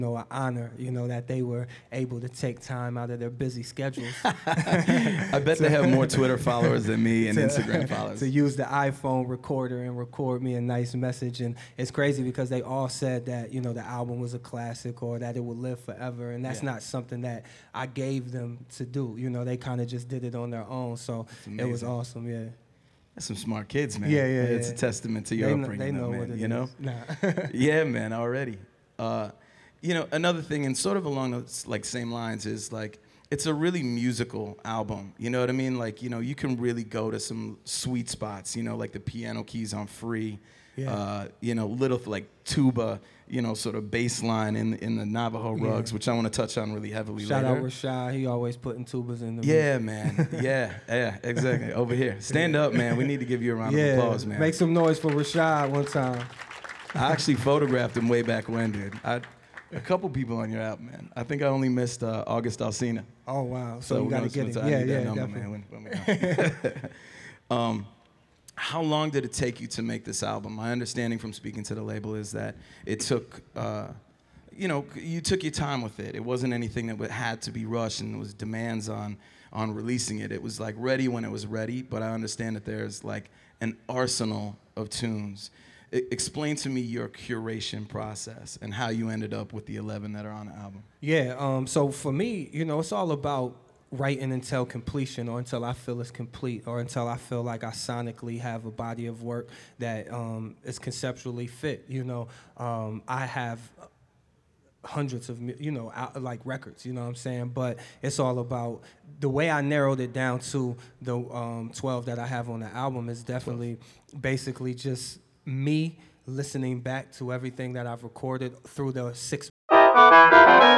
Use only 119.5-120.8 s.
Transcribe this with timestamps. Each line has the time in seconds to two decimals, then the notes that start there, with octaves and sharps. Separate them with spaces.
119.71 E4 G4 A#4 C5 D#5 A5
119.94 A3 B3 F#5 D6
120.10 E3
120.31 E4 F4 G4 A#4 B4 F5
120.46 F3 G3 A3 C4 C5 F#5
120.60 B3 D4 A#4 C5 E5 G#5